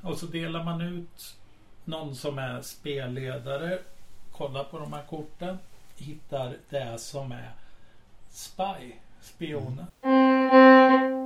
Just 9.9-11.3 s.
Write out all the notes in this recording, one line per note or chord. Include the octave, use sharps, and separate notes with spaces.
C4
C4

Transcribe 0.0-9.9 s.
Och så delar man ut någon som är spelledare, kollar på de här korten, hittar det som är Spy, spionen.